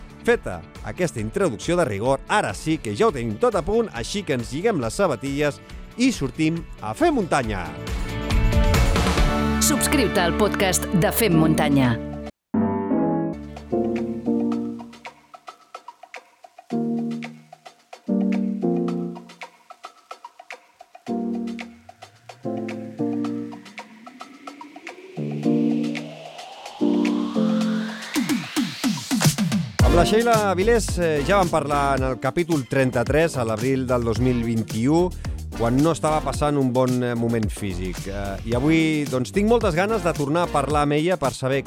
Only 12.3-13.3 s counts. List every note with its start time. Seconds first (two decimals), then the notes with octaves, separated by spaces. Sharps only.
12.54 G2
12.90 E3 G#3 C#4